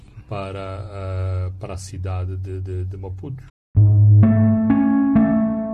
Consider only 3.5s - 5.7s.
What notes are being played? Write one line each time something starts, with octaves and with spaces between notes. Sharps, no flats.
G#2
A3
C#4
A3